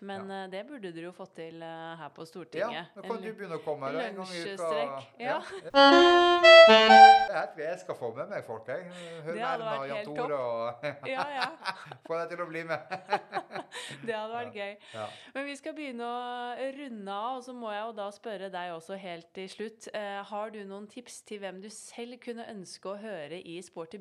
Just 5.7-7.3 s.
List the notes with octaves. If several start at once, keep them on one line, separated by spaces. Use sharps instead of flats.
C#4
F4
E5
A3
G5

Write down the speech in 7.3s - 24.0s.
jeg skal få med meg folk, jeg. Hør vært Jan Tore og Ja, ja. Få deg til å bli med. Det hadde vært gøy. Ja. Men vi skal begynne å runde av, og så må jeg jo da spørre deg også helt til slutt. Eh, har du noen tips til hvem du selv kunne ønske å høre i Sporty